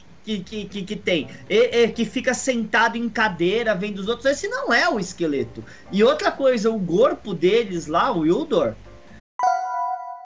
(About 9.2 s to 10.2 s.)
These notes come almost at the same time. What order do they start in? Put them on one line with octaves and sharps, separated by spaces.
B5 F#5 F5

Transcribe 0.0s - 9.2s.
que, que, que, que tem. E, que fica sentado em cadeira, vendo os outros. Esse não é o esqueleto. E outra coisa, o corpo deles lá, o Ildor,